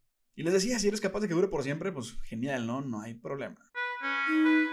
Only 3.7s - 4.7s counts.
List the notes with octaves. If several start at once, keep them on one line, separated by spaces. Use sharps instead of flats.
B4
C#4
D#4
B4